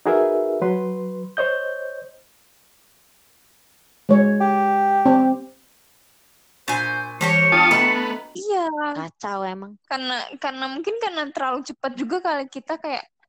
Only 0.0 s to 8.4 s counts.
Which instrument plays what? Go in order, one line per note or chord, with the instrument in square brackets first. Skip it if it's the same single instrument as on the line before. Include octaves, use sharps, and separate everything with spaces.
[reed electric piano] D#4 F#4 G#4 A#4 B4 E5
F#3 B4 C6
C5 C#5 D#5 G6
[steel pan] G#3 C#5
[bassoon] G4
[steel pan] C4
[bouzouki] A#2 G#5 [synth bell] D4 C#6 [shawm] C5
[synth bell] E3 A5 D6 [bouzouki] A#3 G4 C#5 [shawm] C#6
[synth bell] B3 [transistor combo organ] F4 A5 D#6
[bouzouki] A3 A4 B4 [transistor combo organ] B3 [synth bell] D4 D#5 A#5